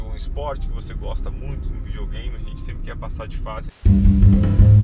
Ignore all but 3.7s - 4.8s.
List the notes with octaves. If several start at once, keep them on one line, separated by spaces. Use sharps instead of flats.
G2
G2
G2
F2
G2
G#2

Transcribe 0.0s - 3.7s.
um esporte que você gosta muito, no videogame, a gente sempre quer passar de fase,